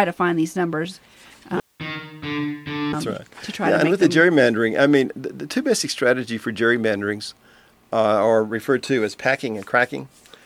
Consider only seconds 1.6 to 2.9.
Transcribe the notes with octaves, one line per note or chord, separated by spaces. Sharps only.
D#3
D3
D3